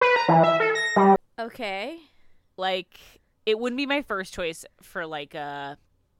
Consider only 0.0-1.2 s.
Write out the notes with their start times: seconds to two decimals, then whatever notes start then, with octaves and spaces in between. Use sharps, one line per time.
0.01 B4
0.16 A#5
0.28 E3
0.44 E5
0.60 A4
0.75 A#6
0.96 G3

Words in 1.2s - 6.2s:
okay. Like it wouldn't be my first choice for like a